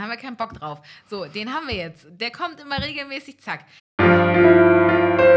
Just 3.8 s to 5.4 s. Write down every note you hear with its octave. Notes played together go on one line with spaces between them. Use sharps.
G2 F3 F4
F4
E4
F4
C5